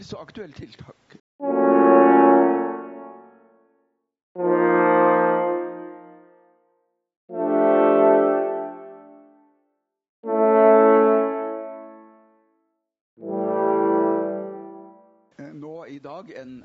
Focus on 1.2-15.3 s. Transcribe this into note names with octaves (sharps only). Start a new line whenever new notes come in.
A#2 F#3 A3 C#4
F3 A#3 D#4
F3 A3 D4 G4
A3 C#4 E4
A2 E3 G3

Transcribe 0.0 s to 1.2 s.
så aktuelt tiltak